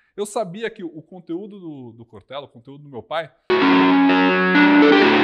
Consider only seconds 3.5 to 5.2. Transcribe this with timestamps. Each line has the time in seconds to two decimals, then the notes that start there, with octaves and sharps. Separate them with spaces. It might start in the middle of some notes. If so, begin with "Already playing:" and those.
Already playing: A2 F#4
3.62 C#4
4.09 F#3
4.55 D4
4.82 A4
4.92 G4
5.02 A2 F#4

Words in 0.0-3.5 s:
Eu sabia que o conteúdo do, do Cortella, o conteúdo do meu pai,